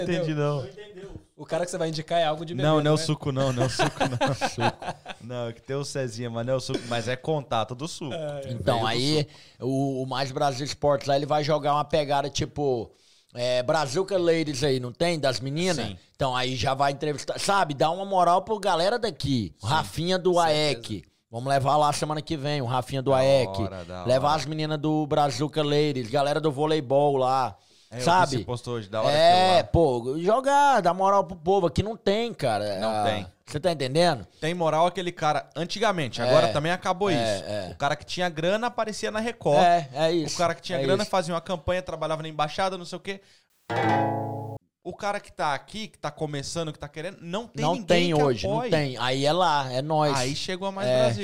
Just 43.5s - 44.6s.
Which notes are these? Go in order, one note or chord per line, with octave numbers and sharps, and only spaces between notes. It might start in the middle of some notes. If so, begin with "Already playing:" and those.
A#2
C3
A2
C#3